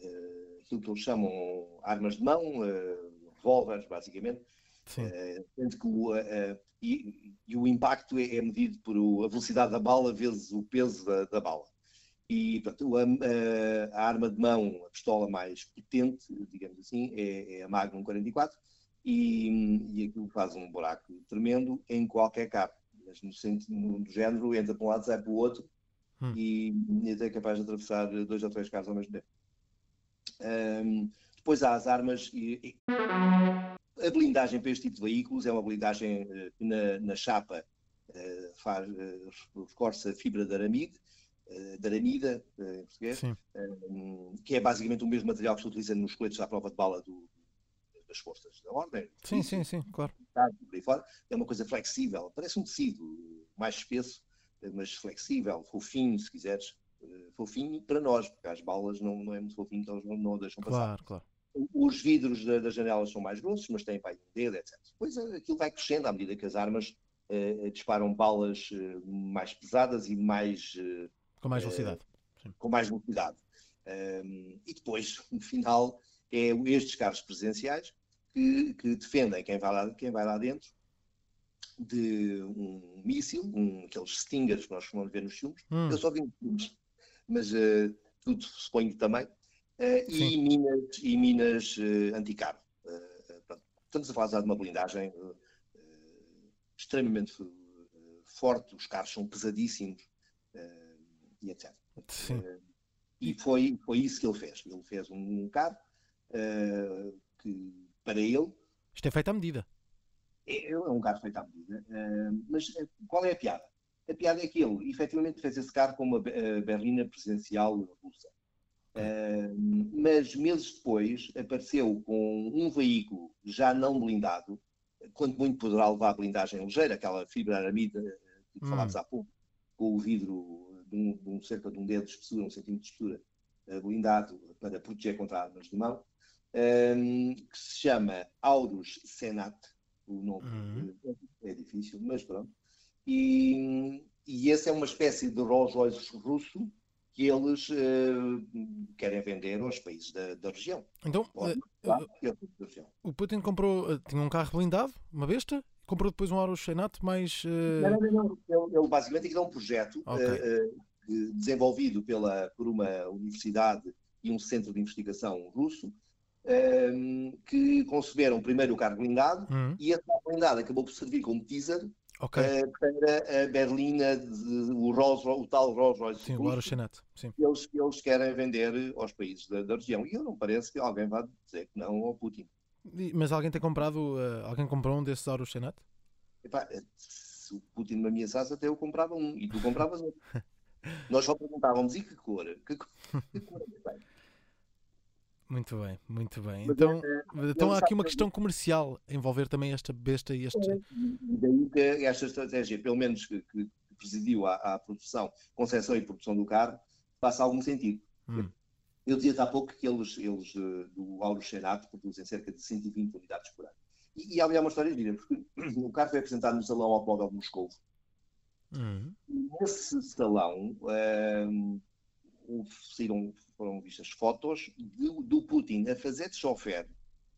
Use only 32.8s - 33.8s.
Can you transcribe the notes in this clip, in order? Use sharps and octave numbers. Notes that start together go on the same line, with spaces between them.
B3
A3
F#3